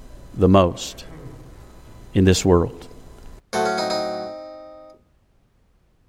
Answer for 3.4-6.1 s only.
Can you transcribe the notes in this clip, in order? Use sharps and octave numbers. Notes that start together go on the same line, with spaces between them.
A2 F#3 A3 A4 C5
C#4
C4 D#4
C4 D#4